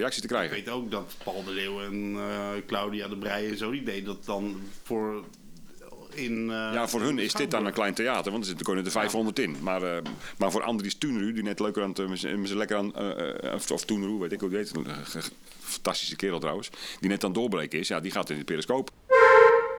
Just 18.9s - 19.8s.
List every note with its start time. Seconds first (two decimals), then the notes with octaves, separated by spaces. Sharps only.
19.11 C5
19.15 A#4
19.19 A4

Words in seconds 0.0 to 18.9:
reactie te krijgen. Ik weet ook dat Paul de Leeuw en eh, Claudia de Breij en zo, die deden dat dan voor in... eh, Ja, voor hun is dit dan een klein theater, want er zitten kunnen er 500 in. Maar, eh, maar voor Andries Toenru, die net leuker aan het, eh, lekker aan, of, of Toenru, weet ik hoe die heet, een eh, fantastische kerel trouwens, die net aan het doorbreken is, ja, die gaat in de periscoop,